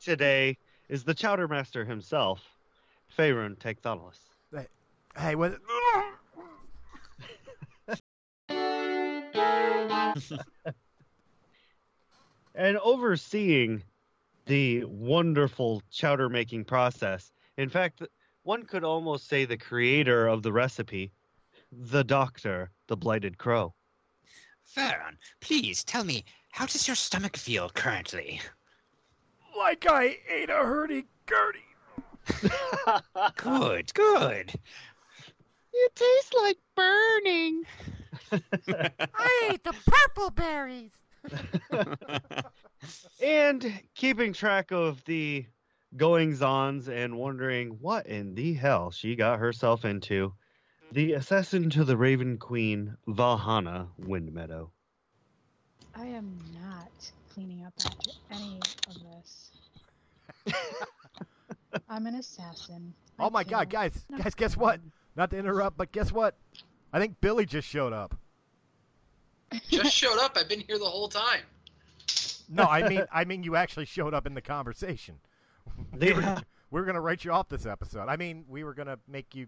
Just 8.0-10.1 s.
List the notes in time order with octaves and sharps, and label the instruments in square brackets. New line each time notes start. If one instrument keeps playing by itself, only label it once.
[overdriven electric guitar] D4 [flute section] F#4 A4 F#5
[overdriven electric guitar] A3 [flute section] E4 G#4 A#4
[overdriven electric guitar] A3 A4 [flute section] D#4 G#5 C6